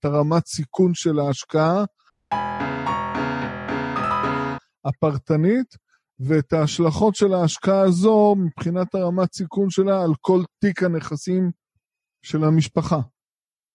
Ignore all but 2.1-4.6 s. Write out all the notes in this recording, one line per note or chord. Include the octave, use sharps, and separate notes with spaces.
E1 G#5 B5
E2 C#3
E1 A#5 C#6
E2 C#3
E1
E2 C#3
E1 D#6
E6
B5 D#6
E2 C#3